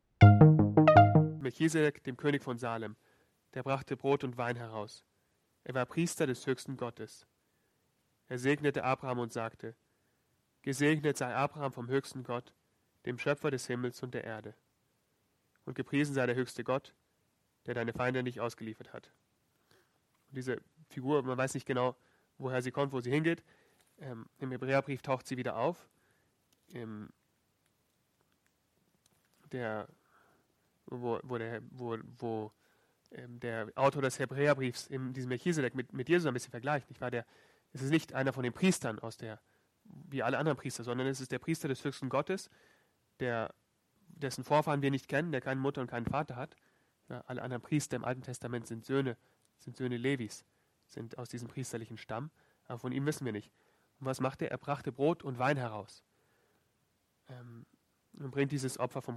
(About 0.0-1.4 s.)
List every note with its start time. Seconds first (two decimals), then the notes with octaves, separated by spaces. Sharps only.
0.21 G#2 F5
0.41 D#3
0.59 G#2
0.77 D#3
0.87 D#5
0.96 G#2 F5
1.15 D#3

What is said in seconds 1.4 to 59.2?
Melchisedek, dem König von Salem. Der brachte Brot und Wein heraus. Er war Priester des höchsten Gottes. Er segnete Abraham und sagte, Gesegnet sei Abraham vom höchsten Gott, dem Schöpfer des Himmels und der Erde. Und gepriesen sei der höchste Gott, der deine Feinde nicht ausgeliefert hat. Und diese Figur, man weiß nicht genau, woher sie kommt, wo sie hingeht. Ähm, Im Hebräerbrief taucht sie wieder auf. Im, der, wo, wo, der, wo, wo ähm, der Autor des Hebräerbriefs in diesem Melchisedek mit, mit Jesus ein bisschen vergleicht. Nicht wahr? Der, es ist nicht einer von den Priestern aus der, wie alle anderen Priester, sondern es ist der Priester des höchsten Gottes, der, dessen Vorfahren wir nicht kennen, der keine Mutter und keinen Vater hat. Ja, alle anderen Priester im Alten Testament sind Söhne, sind Söhne Levis, sind aus diesem priesterlichen Stamm, aber von ihm wissen wir nicht. Und was macht er? Er brachte Brot und Wein heraus. Ähm, und bringt dieses Opfer von